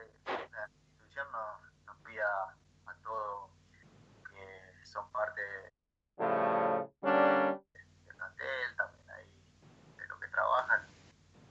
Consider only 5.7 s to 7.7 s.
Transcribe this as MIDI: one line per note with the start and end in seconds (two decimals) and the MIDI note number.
6.19 6.79 45
6.19 6.79 49
6.19 6.79 53
6.19 6.79 55
6.19 6.79 57
7.03 7.50 50
7.03 7.50 55
7.03 7.50 58
7.03 7.50 61
7.03 7.50 62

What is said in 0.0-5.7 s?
la institución nos, nos cuida a todos que son parte